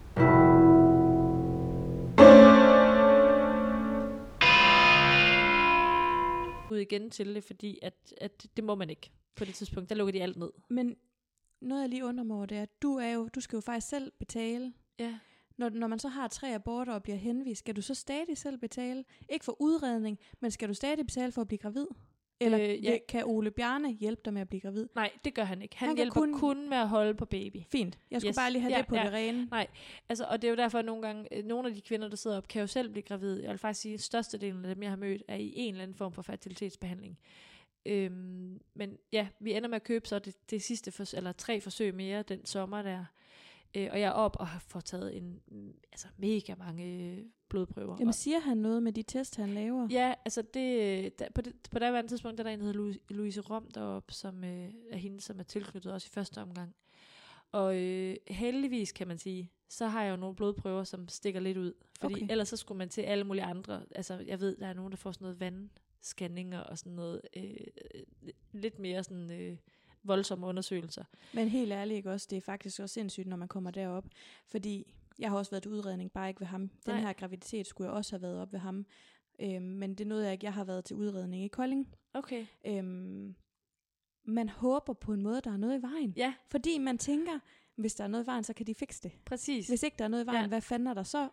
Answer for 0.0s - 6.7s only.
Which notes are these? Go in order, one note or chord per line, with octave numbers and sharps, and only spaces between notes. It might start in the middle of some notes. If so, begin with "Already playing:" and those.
F1 B2 E4
A3 C#4 D4 C5
F4 B4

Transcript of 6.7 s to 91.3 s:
ud igen til det, fordi at, at det må man ikke på det tidspunkt. Der lukker de alt ned. Men noget jeg lige undrer mig over, det er, at du, er jo, du skal jo faktisk selv betale Ja. Når, når man så har tre aborter og bliver henvist, skal du så stadig selv betale? Ikke for udredning, men skal du stadig betale for at blive gravid? Eller Øh, ja. kan Ole Bjarne hjælpe dig med at blive gravid? Nej, det gør han ikke. Han, han hjælper kun... kun- med at holde på baby. Fint. Jeg skulle Yes. bare lige have Ja, det på ja. det rene. Nej, altså, og det er jo derfor, at nogle gange, øh, nogle af de kvinder, der sidder op, kan jo selv blive gravide. Jeg vil faktisk sige, at størstedelen af dem, jeg har mødt, er i en eller anden form for fertilitetsbehandling. Øhm, men ja, vi ender med at købe så det, det sidste, for, eller tre forsøg mere den sommer der. Øh, og jeg er op og har fået taget en, altså mega mange øh, blodprøver. Jamen siger han noget med de test, han laver? Ja, altså det, der, på, det, på det tidspunkt, der er der en, der hedder Louise, Rom deroppe, som øh, er hende, som er tilknyttet også i første omgang. Og øh, heldigvis, kan man sige, så har jeg jo nogle blodprøver, som stikker lidt ud. Fordi. Okay. ellers så skulle man til alle mulige andre. Altså, jeg ved, der er nogen, der får sådan noget vandscanninger og sådan noget øh, lidt mere sådan øh, voldsomme undersøgelser. Men helt ærligt ikke også, det er faktisk også sindssygt, når man kommer derop. Fordi jeg har også været til udredning, bare ikke ved ham. Den Nej. Her graviditet skulle jeg også have været op ved ham. Øhm, men det nåede jeg ikke. Jeg har været til udredning i Kolding. Okay. Øhm, man håber på en måde, der er noget i vejen. Ja, Fordi man tænker, hvis der er noget i vejen, så kan de fikse det. præcis. Hvis ikke der er noget i vejen, Ja. hvad fanden er der så?